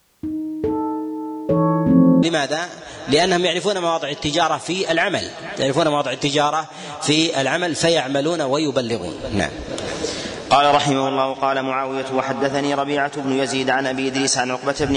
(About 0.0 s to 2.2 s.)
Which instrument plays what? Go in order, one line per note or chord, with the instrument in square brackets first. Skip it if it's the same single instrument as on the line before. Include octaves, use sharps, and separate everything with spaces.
[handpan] D#4
D#4 A4
E3 D#4 A4 C#5
F3 A3 C4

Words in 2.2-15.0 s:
لماذا؟ لأنهم يعرفون مواضع التجارة في العمل. يعرفون مواضع التجارة في العمل فيعملون ويبلغون. نعم. قال رحمه الله قال معاوية وحدثني ربيعة بن يزيد عن أبي إدريس عن عقبة بن